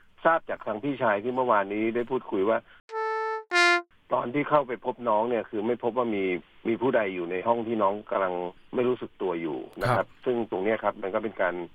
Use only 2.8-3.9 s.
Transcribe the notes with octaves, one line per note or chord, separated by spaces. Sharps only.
A4
F4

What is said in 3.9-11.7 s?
ตอนที่เข้าไปพบน้องเนี่ยคือไม่พบว่ามีมีผู้ใดอยู่ในห้องที่น้องกำลังไม่รู้สึกตัวอยู่นะครับ ซึ่งตรงเนี้ยครับมันก็เป็นการ